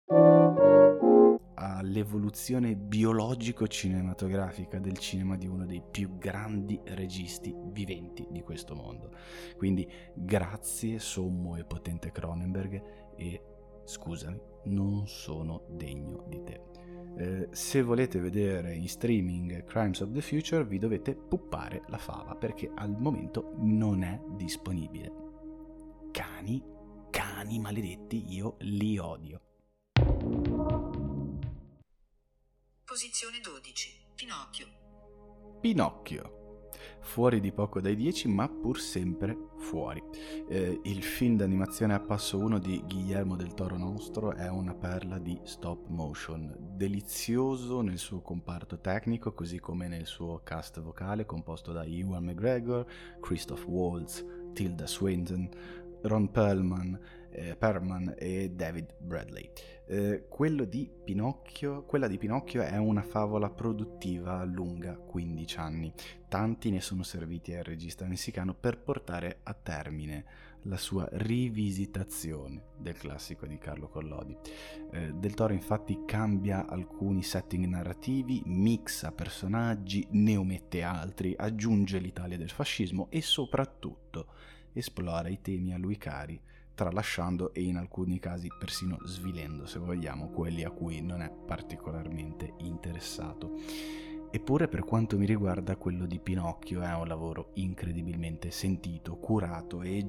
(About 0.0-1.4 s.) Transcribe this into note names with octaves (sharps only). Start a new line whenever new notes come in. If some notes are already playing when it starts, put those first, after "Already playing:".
E3 D4 F#4 C5 D5
G1 D4 A#4 C#5
A#3 C4 D4 F4 G#4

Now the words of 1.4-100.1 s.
all'evoluzione biologico-cinematografica del cinema di uno dei più grandi registi viventi di questo mondo. Quindi grazie sommo e potente Cronenberg e scusami, non sono degno di te. Eh, se volete vedere in streaming Crimes of the Future vi dovete puppare la fava perché al momento non è disponibile. Cani cani maledetti io li odio. Posizione 12. Pinocchio. Pinocchio. Fuori di poco dai 10, ma pur sempre fuori. Eh, il film d'animazione a passo 1 di Guillermo del Toro Nostro è una perla di stop motion, delizioso nel suo comparto tecnico, così come nel suo cast vocale composto da Ewan McGregor, Christoph Waltz, Tilda Swinton, Ron Perlman, eh, Perlman e David Bradley. Eh, di quella di Pinocchio è una favola produttiva lunga 15 anni. Tanti ne sono serviti al regista messicano per portare a termine la sua rivisitazione del classico di Carlo Collodi. Eh, del Toro infatti cambia alcuni setting narrativi, mixa personaggi, ne omette altri, aggiunge l'Italia del fascismo e soprattutto esplora i temi a lui cari, tralasciando e in alcuni casi persino svilendo, se vogliamo, quelli a cui non è particolarmente interessato. Eppure per quanto mi riguarda quello di Pinocchio è un lavoro incredibilmente sentito, curato e